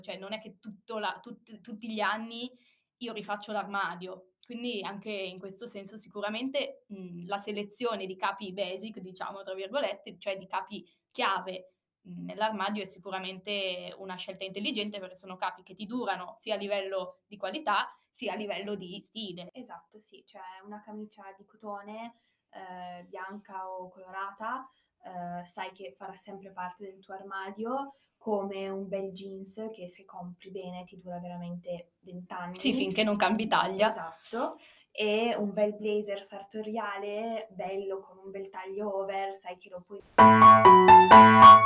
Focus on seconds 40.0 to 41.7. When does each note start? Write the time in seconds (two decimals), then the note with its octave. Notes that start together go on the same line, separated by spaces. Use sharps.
40.18 A2 B5
40.42 C#6
40.65 F#3 B5
40.88 A5
41.11 A2 B5
41.42 C#6